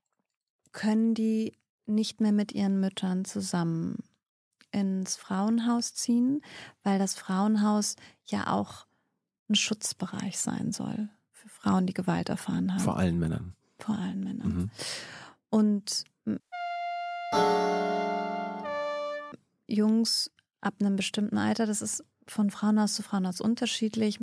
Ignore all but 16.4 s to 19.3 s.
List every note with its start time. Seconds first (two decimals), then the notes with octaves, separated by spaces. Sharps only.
16.54 F5
17.32 F#3 G#3 A3 D4
18.64 D5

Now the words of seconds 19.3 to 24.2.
Jungs ab einem bestimmten Alter, das ist von Frauenhaus zu Frauenhaus unterschiedlich.